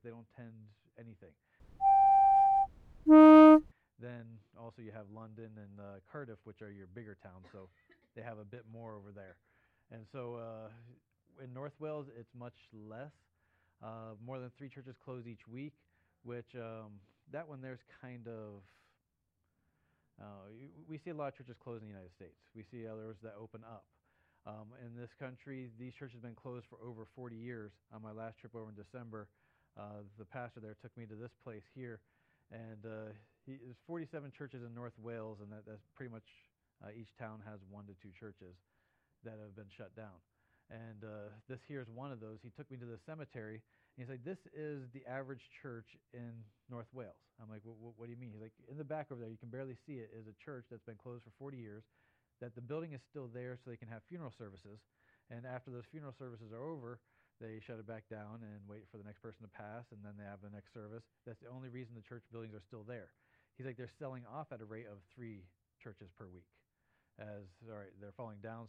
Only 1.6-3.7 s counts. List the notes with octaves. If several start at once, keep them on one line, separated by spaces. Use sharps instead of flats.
G5
D#4